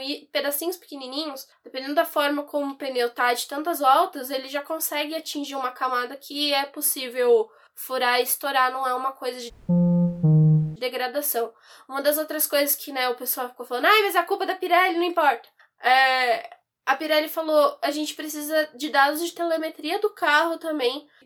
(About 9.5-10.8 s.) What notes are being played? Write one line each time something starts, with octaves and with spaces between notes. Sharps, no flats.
F3
D#3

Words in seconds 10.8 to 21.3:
degradação. Uma das outras coisas que né, o pessoal ficou falando, ai, mas a culpa é da Pirelli não importa. É, a Pirelli falou, a gente precisa de dados de telemetria do carro também.